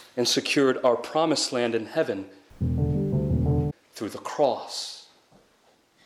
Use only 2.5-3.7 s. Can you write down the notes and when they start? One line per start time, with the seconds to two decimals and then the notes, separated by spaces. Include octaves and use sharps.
2.61 E1
2.78 D3
2.95 G3
3.12 D2
3.29 E1
3.46 D3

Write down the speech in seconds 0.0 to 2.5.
and secured our promised land in heaven